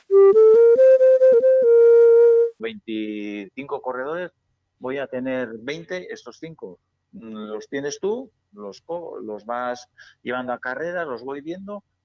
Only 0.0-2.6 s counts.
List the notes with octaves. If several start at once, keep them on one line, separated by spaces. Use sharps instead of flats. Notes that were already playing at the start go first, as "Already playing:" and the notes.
G4
A4
A#4
C5
C5
C5
A#4
C5
A#4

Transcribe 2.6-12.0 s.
25 corredores, voy a tener 20, estos cinco mm, los tienes tú, los, los vas llevando a carrera, los voy viendo